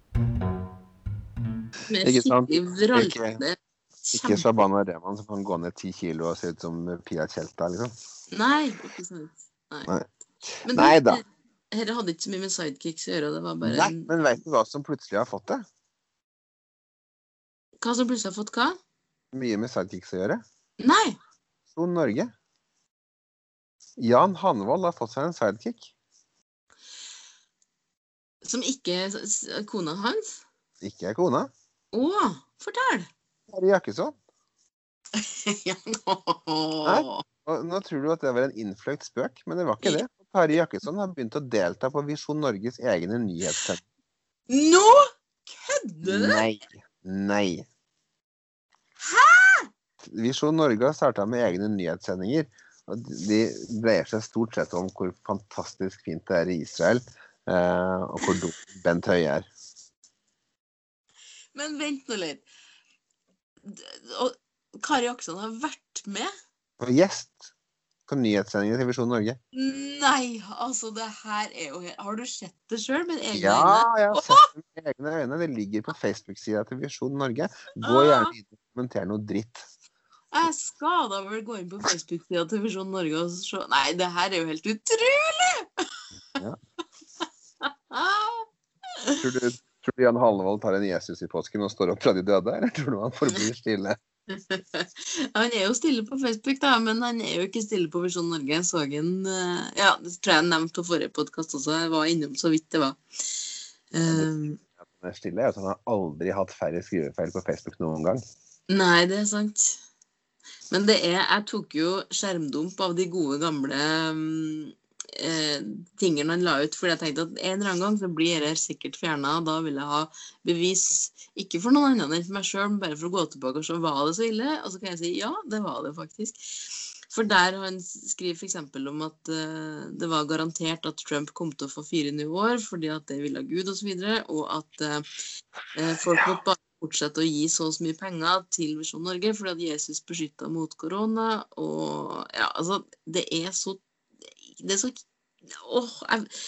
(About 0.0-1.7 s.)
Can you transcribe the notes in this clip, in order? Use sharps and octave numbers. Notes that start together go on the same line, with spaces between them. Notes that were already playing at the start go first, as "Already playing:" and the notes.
A#2
F2
F#2
G#2
A#2
A2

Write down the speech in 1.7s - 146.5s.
Med Ikke sant? Ikke vraltende Ikke Shabana Rehman som kan gå ned ti kilo og se ut som Pia Tjelta, liksom. Nei, ikke sant. Nei. Nei. Men Nei da. Dette hadde ikke så mye med sidekicks å gjøre. Det var bare Nei, en- men veit du hva som plutselig har fått det? Hva som plutselig har fått hva? Mye med sidekicks å gjøre. Nei! Son Norge. Jan Hanvold har fått seg en sidekick. Som ikke er kona hans? Ikke er kona. Å, fortell! Kari Jakkesson. ja, nå. Og nå tror du at det var en innfløkt spøk, men det var ikke det. Kari Jakkesson har begynt å delta på Visjon Norges egne nyhetssending. Nå kødder du! Nei. Nei. Hæ?! Visjon Norge har starta med egne nyhetssendinger. De dreier seg stort sett om hvor fantastisk fint det er i Israel, eh, og hvor dum Bent Høie er. Men vent nå litt. Kari Akson har vært med? Og gjest på nyhetssendingen til Visjon Norge. Nei, altså det her er jo Har du sett det sjøl med egne Ja, øyne? jeg har sett det med egne øyne. Det ligger på Facebook-sida til Visjon Norge. Gå gjerne inn og kommenter noe dritt. Jeg skal da vel gå inn på Facebook-sida til Visjon Norge og se Nei, det her er jo helt utrolig! Ja. Tror du, tror du Jan Hallevold tar en Jesus i påsken og står opp fra de døde, eller tror du han forblir stille? han er jo stille på Facebook, da, men han er jo ikke stille på Visjon Norge. Jeg så han eh, Ja, det tror jeg jeg nevnte på forrige podkast også. Jeg var innom så vidt det var. Um, Han er stille, altså. han har aldri hatt færre skrivefeil på Facebook noen gang. nei, det er sant. Men det er Jeg tok jo skjermdump av de gode, gamle mm, eh, tingene han la ut, fordi jeg tenkte at en eller annen gang så blir dette sikkert fjerna. Da vil jeg ha bevis, ikke for noen annen enn for meg sjøl, bare for å gå tilbake og se var det så ille. Og så kan jeg si ja, det var det faktisk. For der han skriver f.eks. om at uh, det var garantert at Trump kom til å få fire nye år fordi at det ville Gud osv., og, så videre, og at uh, folk måtte bare fortsette å gi så og så mye penger til Visjon Norge fordi at Jesus beskytta mot korona. Og ja, altså Det er så Det er så Åh, jeg,